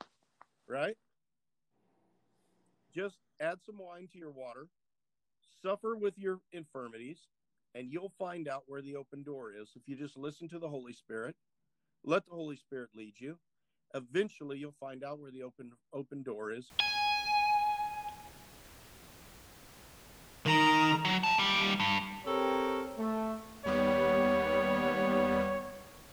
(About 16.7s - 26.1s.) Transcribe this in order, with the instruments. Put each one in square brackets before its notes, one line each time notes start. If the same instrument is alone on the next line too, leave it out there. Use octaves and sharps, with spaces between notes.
[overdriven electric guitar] G#5
[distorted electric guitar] D#3 [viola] A#5
[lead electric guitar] F#3
F3 A5
D#2 G3
G2
[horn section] C4 G4 A4 A#4 C#5
A3
[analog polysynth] D#2 G3 B3 [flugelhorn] C#5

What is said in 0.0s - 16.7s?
right? Just add some wine to your water suffer with your infirmities, and you'll find out where the open door is if you just listen to the Holy Spirit. Let the Holy Spirit lead you. Eventually, you'll find out where the open open door is.